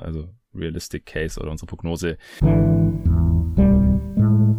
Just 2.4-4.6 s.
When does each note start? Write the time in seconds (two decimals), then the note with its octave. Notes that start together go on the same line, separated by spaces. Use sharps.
2.41 G#1 D3 E3
3.05 G#1 E2
3.57 D1 C2 G3
4.17 A2 G#3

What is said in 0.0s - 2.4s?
Also Realistic Case oder unsere Prognose.